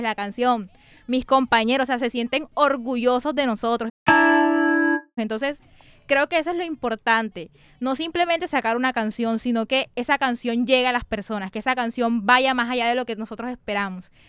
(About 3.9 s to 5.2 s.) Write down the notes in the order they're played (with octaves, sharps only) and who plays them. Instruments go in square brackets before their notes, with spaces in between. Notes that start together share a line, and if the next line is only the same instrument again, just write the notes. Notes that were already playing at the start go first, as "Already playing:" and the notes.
[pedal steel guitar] D4 E4 A5 A#5